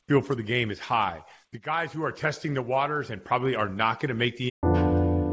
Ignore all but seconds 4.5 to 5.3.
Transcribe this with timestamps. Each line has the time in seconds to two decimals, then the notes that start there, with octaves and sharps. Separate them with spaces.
4.63 F2 D3 F3 B3 D4
4.92 F2